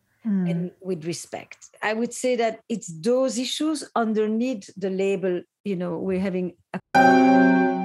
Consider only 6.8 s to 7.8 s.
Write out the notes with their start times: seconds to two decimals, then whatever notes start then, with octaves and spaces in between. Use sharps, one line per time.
6.95 C3 F#3 G5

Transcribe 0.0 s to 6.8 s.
mm. and with respect. I would say that it's those issues underneath the label, you know, we're having a